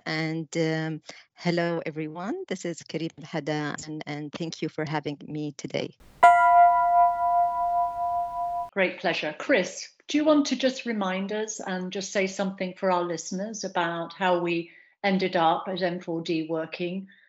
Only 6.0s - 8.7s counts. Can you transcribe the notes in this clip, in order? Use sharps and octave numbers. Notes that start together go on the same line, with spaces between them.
F5 B5